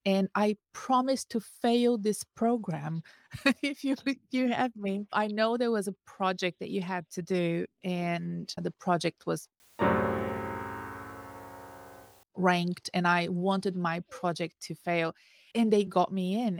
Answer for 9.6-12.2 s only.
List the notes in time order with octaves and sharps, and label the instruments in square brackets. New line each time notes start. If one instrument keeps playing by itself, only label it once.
[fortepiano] C2 F#2 A2 D5 A#5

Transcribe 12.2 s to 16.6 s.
ranked, and I wanted my project to fail. And they got me in.